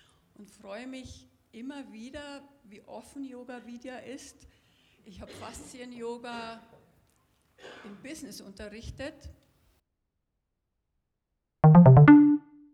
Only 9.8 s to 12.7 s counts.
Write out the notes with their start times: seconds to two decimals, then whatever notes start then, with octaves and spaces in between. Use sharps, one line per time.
11.64 D#3
11.75 F3
11.86 C3
11.97 D3
12.08 D4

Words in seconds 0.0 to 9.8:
und freue mich immer wieder, wie offen Yoga Vidya ist. Ich habe Faszien-Yoga im Business unterrichtet.